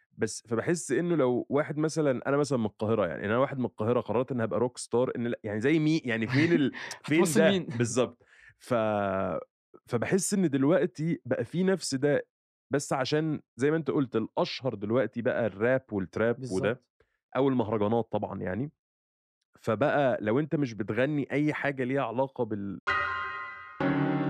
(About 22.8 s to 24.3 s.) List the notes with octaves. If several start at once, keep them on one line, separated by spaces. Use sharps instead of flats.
C6 D#6 F6 G6 A#6 B6
D3 D#3 F#3 C#4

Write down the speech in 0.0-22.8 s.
بس فبحس إنه لو واحد مثلا أنا مثلا من القاهرة يعني أنا واحد من القاهرة قررت ان هبقى rock star إن لا- يعني زي مي يعني فين ال... فين ده؟ مين؟ بالظبط. ف فبحس إن دلوقتي بقى في نفس ده بس عشان زي ما أنت قلت الأشهر دلوقتي بقى ال rap وال trap وده بالضبط أو المهرجانات طبعا يعني. فبقى لو أنت مش بتغني أي حاجة ليها علاقة بال...